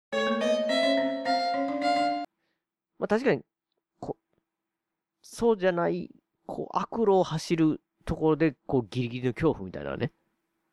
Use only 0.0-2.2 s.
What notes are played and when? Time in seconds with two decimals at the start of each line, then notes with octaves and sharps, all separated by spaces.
0.13 A3 A4 C#5
0.27 A#3 A#4
0.41 B3 B4 D#5
0.69 C4 C5 E5
0.83 C#4 C#5
0.97 C4 C5
1.25 C4 C5 F5
1.54 C#4 C#5
1.68 D4 D5
1.82 D4 D5 F5
1.96 D4 D5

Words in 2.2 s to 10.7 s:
まあ確かに、こそうじゃない、こう、悪路を走るところで、こう、ギリギリの恐怖みたいなね。